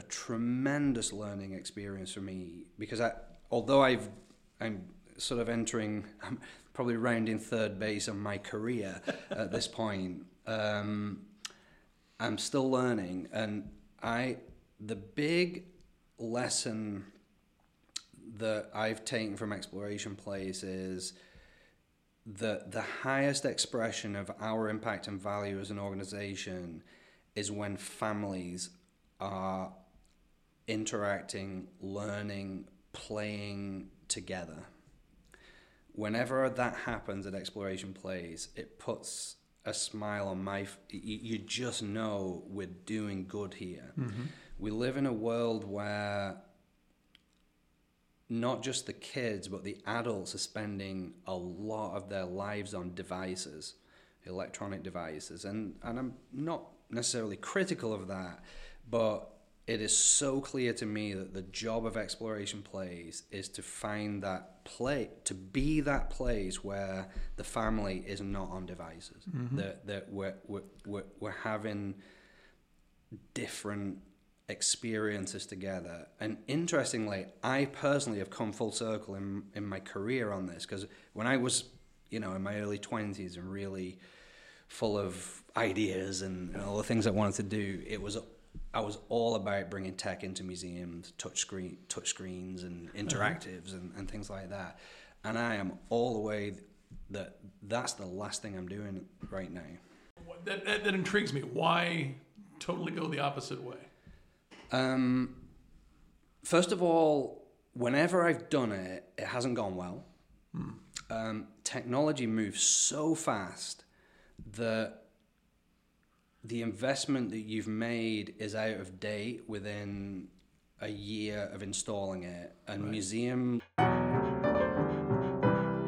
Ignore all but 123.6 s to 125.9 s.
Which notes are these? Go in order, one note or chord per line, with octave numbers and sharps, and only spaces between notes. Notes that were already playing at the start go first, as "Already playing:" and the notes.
E2 B2 F#3 F#5
D2 C3 F#3
E1 D2 D3 F#3 D5
D5
C5
E2 D3 G3
C2 C3 F#3
C2 C3 E3 G3 B4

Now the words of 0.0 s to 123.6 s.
tremendous learning experience for me because I, although I've, I'm sort of entering, I'm probably rounding third base on my career at this point. Um, I'm still learning, and I, the big lesson that I've taken from Exploration Place is the the highest expression of our impact and value as an organization is when families are interacting, learning, playing together. Whenever that happens at Exploration Place, it puts a smile on my f- you, you just know we're doing good here. Mm-hmm. We live in a world where not just the kids, but the adults are spending a lot of their lives on devices, electronic devices. And, and I'm not necessarily critical of that, but it is so clear to me that the job of Exploration Place is to find that play, to be that place where the family is not on devices, mm-hmm. that, that we're, we're, we're, we're having different experiences together. And interestingly, I personally have come full circle in in my career on this because when I was, you know, in my early twenties and really full of ideas and, and all the things I wanted to do, it was I was all about bringing tech into museums, touch screen, touch screens, and uh-huh. interactives uh-huh. and, and things like that. And I am all the way that that's the last thing I'm doing right now. That, that, that intrigues me. Why totally go the opposite way? Um, first of all, whenever I've done it, it hasn't gone well. Hmm. Um, technology moves so fast that the investment that you've made is out of date within a year of installing it and right. museum